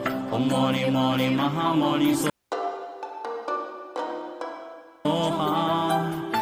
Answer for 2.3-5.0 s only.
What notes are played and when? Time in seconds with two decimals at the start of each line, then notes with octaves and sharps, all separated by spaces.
2.52 G4 A4 F5
3.03 A5
3.25 A#3
3.48 F#4 D5
3.96 F3 B3 D#4
4.41 E4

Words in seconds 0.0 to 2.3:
唵嘛呢嘛呢嘛哈嘛